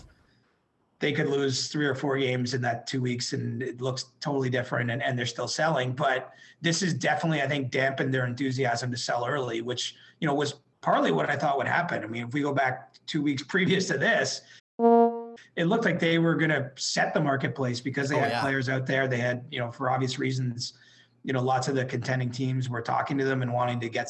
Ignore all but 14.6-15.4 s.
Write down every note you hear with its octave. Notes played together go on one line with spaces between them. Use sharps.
A#3